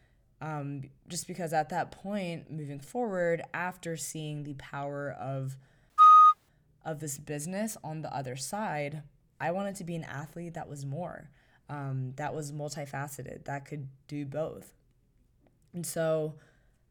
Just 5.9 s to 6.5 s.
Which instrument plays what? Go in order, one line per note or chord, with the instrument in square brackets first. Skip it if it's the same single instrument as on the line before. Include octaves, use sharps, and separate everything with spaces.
[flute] D#6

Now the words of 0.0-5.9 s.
Um, just because at that point, moving forward, after seeing the power of